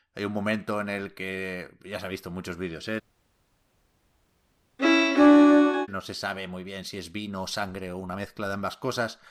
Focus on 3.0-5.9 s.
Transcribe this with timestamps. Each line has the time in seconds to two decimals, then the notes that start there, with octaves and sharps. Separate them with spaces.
4.80 C#4 E4
5.17 D4 F#4 G#5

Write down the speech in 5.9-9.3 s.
no se sabe muy bien si es vino, sangre o una mezcla de ambas cosas.